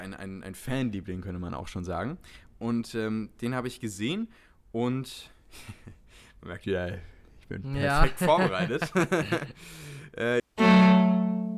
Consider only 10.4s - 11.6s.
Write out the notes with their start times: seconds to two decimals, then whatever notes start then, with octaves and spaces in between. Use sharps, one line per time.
10.59 F#3 A3